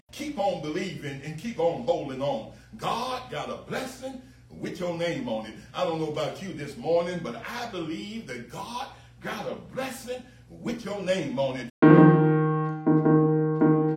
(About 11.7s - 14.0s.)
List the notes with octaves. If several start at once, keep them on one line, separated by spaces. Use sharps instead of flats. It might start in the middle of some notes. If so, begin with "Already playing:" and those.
D#3
F3
D#3
D#3
D#3
D#3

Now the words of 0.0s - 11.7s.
Keep on believing and keep on holding on. God got a blessing with your name on it. I don't know about you this morning, but I believe that God got a blessing with your name on it.